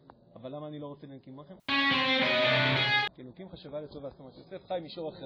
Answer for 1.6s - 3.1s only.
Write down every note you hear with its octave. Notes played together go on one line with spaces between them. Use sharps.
C#4
C4 C5
B3 D#5
C3 D4
G#4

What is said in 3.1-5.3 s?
כי אלוקים חשבה לטובה. זאת אומרת, יוסף חי מישור אחר.